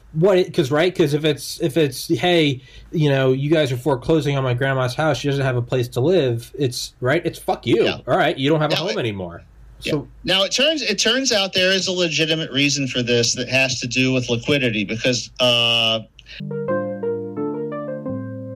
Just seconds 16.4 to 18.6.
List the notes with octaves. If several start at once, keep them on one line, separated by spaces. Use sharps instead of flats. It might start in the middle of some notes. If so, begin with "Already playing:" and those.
Already playing: D3 G3
A#4
A2 G3 D4 F4 C5
A#4
D3 A3 D4 F4 A4
A#4
D5
C5
A2 G3 C4 C5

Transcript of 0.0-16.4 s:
what because right because if it's if it's hey you know you guys are foreclosing on my grandma's house she doesn't have a place to live it's right it's fuck you Yeah. all right you don't have a home it- anymore Yeah. so now it turns it turns out there is a legitimate reason for this that has to do with liquidity because uh,